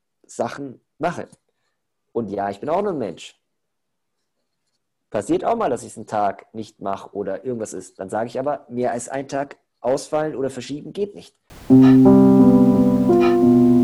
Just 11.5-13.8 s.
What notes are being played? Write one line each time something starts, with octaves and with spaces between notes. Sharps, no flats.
C3
G3
B3
B3
F4
B2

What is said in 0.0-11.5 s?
Sachen mache. Und ja, ich bin auch nur ein Mensch. Passiert auch mal, dass ich es einen Tag nicht mache oder irgendwas ist. Dann sage ich aber, mehr als einen Tag ausfallen oder verschieben geht nicht.